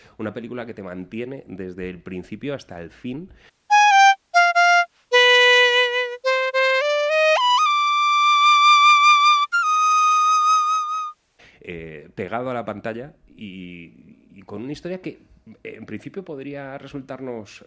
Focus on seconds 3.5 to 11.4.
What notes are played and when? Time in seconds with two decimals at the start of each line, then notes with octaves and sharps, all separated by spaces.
3.70 G#5
3.91 G5
4.34 F5
4.55 F5
5.12 B4
6.25 C5
6.53 C5
6.81 D5
7.10 D#5
7.37 C6
7.41 B5
7.58 D#6
7.66 D6
9.53 F6
9.63 D#6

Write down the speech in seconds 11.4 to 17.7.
eh, pegado a la pantalla y, y con una historia que en principio podría resultarnos...